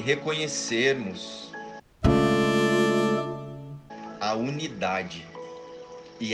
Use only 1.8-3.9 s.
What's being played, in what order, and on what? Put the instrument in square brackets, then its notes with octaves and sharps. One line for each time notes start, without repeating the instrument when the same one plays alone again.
[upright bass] C#3 [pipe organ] G#3 A3 A4 [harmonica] D4 [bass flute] F4